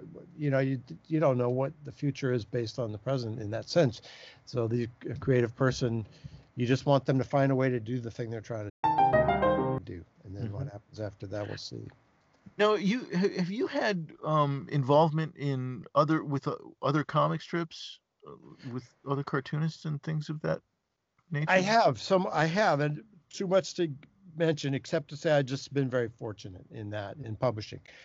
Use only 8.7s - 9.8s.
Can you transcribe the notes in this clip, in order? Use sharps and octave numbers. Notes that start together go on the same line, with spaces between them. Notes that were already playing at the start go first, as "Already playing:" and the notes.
D#3 A5
C3 G5
D2 D#5
G3 F5
D#3 C5
C3